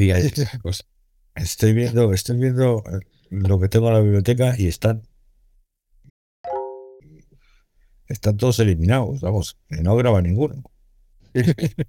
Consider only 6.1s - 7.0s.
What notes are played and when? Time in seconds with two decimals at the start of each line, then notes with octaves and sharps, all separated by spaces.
6.44 F5
6.47 C5
6.50 G#5
6.53 G4
6.56 A#5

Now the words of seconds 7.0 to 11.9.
están todos eliminados, vamos, no graba ninguno.